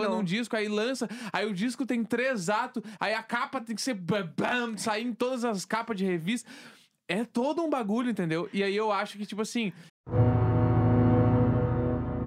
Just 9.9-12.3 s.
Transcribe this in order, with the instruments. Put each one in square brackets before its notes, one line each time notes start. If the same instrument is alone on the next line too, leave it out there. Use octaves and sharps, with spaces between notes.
[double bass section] A1 E2 B2 D#3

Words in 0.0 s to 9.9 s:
gravando um disco, aí lança, aí o disco tem três atos, aí a capa tem que ser bam, bam, sair em todas as capas de revista. É todo um bagulho, entendeu? E aí eu acho que, tipo assim,